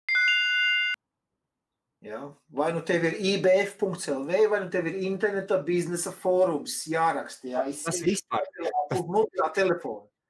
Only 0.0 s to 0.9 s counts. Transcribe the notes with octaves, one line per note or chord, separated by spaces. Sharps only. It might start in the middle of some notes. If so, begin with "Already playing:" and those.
C7
F#6
C7
F7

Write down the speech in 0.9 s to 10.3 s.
Ja? Vai nu tev ir IBF.CLV, vai nu tev ir interneta biznesa fórums jāraksta. Jā, tas vispār. Uz mobilā telefona.